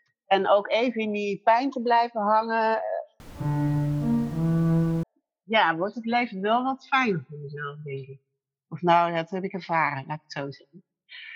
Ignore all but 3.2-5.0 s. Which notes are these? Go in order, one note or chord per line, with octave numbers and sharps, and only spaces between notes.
D3
A#3
E3